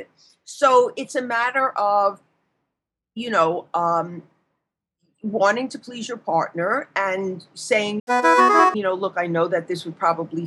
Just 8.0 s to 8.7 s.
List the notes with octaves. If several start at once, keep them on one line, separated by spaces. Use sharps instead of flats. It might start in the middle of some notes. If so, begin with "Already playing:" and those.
B3 B4
E4 B4
B3 F#4
G#4
E4 F#4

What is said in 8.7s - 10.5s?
you know, look, I know that this would probably